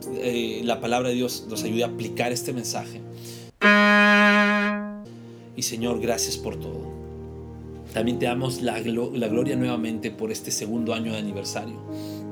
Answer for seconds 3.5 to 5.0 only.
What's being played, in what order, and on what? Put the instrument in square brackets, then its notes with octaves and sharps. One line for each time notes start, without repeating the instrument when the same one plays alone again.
[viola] G#3 G#5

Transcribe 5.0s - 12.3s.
Y Señor, gracias por todo. También te damos la, gloria nuevamente por este segundo año de aniversario.